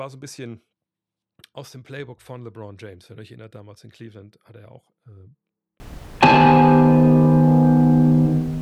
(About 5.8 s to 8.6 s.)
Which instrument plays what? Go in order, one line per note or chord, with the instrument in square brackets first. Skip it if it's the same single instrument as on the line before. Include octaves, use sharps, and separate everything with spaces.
[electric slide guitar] D#3 B3 G4 C5 G#5 A5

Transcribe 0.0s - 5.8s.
war so ein bisschen aus dem Playbook von LeBron James. Wenn ihr euch erinnert, damals in Cleveland hat er auch äh,